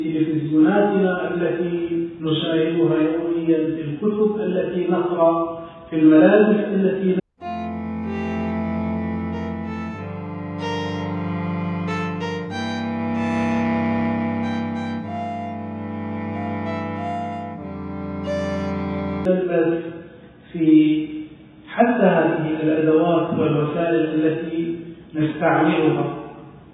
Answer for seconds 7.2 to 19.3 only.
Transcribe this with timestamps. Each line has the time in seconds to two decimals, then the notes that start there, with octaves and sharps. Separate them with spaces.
7.42 F2 E3 A3 F4
8.06 G4
9.33 A#4
9.65 A4
9.97 G2 D3 F3
10.61 A#4
11.88 A4
12.21 A#4
12.52 G2 E3 A#3 G5
13.16 A5
14.43 G5
14.75 G5
15.07 G2 E3 A3 F5
16.35 F5
16.66 E5
16.98 F5
17.62 F2 D3 G3
18.26 D5